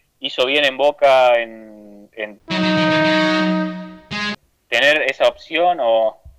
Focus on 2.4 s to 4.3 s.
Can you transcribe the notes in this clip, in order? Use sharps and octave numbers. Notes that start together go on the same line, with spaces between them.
F#3 D#4
F#3
F3
E3
F#3
G#3